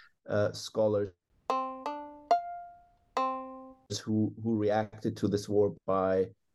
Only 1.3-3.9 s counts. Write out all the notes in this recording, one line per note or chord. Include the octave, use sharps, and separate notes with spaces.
C4
D4
F5
C4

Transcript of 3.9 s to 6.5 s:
who who reacted to this war by